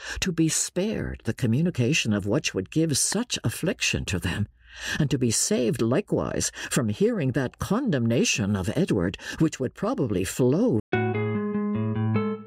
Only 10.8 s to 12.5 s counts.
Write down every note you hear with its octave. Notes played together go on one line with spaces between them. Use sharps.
A2 F#4
A2 G#4
G#3
G#3
A2
A2
G#3 A4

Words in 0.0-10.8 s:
to be spared the communication of which would give such affliction to them, and to be saved likewise from hearing that condemnation of Edward which would probably flow